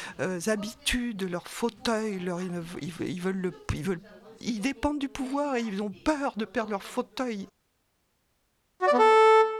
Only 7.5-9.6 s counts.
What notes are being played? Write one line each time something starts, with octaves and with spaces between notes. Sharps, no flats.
F#4
D5
B3
A4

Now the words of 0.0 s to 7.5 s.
euh, habitudes, leur fauteuil, leur, ils, ils veulent- le, ils veulent ils dépendent du pouvoir et ils ont peur de perdre leur fauteuil.